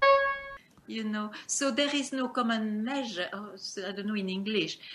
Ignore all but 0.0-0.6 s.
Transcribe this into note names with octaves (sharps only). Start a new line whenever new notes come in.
C#5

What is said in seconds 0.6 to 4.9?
you know. So there is no common measure. Oh, I don't know in English.